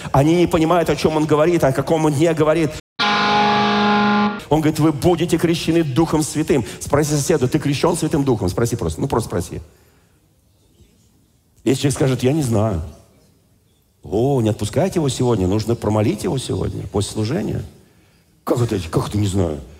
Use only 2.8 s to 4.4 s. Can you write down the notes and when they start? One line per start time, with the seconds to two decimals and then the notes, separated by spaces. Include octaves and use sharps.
3.00 G#3 A#3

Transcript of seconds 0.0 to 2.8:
Они не понимают, о чем он говорит, о каком он дне говорит.